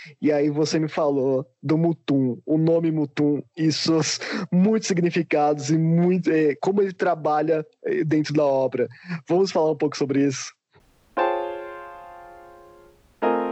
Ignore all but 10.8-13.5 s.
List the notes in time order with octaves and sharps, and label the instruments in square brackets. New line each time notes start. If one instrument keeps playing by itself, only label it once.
[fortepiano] F4 G#4 C5 C#5 G5 A5
A3 C4 F4 A#4 D#5 G#5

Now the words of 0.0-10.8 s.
e aí você me falou do Mutum, o nome Mutum, e seus muitos significados e muito, é, como ele trabalha eh, dentro da obra. Vamos falar um pouco sobre isso?